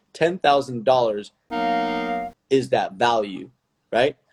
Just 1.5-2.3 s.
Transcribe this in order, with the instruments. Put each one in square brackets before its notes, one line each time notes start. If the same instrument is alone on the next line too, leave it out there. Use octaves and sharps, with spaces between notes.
[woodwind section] F#3 A#3 B3 D#4 A#4 F5